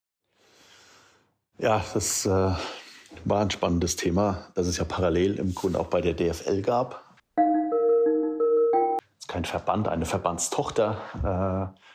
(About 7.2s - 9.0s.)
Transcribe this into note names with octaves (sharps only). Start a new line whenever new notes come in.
D#4 F5
D#4
A#4
A#4
D#4
D#4
A#4
A#4
F4 G5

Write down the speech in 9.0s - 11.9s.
Es ist kein Verband, eine Verbandstochter, äh,